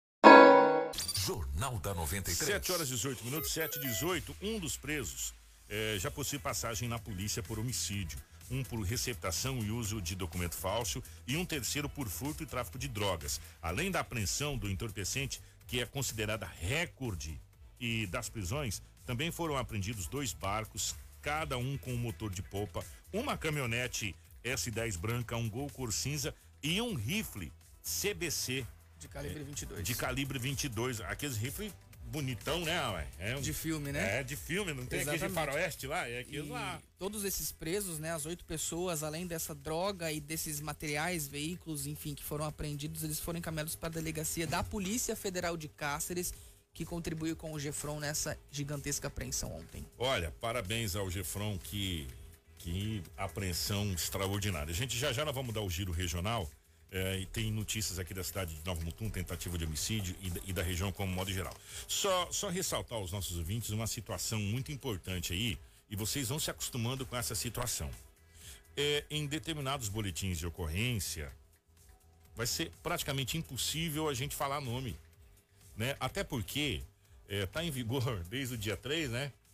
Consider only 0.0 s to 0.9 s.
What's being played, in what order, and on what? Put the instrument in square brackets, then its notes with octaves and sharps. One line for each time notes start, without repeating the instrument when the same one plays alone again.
[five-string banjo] D#3 C#4 B4 C#5